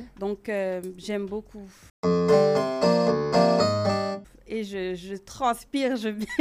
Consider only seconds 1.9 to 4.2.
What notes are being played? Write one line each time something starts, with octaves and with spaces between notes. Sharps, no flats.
F2
D3 G3 C6
C3 C6
F3 A#3 D4
D2
C3 F3 A#3 D4
G#2 D#5
G3 D4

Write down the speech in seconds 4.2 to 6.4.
Et je, je transpire, je,